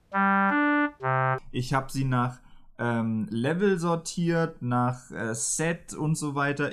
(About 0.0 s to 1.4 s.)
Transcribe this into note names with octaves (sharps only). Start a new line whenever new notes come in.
G3
D4
C3